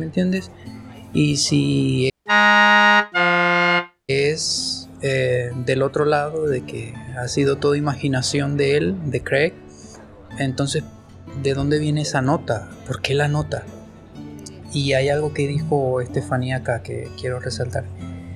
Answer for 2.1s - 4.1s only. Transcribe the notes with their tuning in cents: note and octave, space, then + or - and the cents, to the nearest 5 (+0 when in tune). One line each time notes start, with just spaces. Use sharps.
G#3 +0 A#5 +10
F3 +0 F5 +40